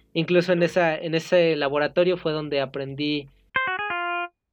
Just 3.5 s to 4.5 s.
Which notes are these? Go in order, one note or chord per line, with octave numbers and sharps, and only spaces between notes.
C5
F#4
G#4
F4